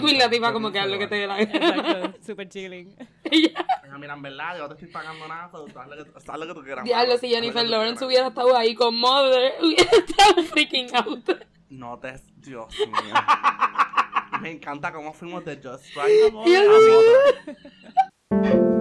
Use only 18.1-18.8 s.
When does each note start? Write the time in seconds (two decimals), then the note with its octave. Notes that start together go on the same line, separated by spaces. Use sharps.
18.31 G3 A3
18.51 A#3 F4 C5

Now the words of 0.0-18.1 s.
Y Queen Latifah como que haz lo que te dé la gana. Exacto, super chilling. Ella- Mira, en verdad, yo no te estoy pagando nada, haz lo que, haz lo que tú quieras. Diablo, si Jennifer Lawrence hubiera estado ahí con Mother, hubiera estado freaking out. No te... Dios mío. Me encanta cómo fuimos de Just Right a Mother.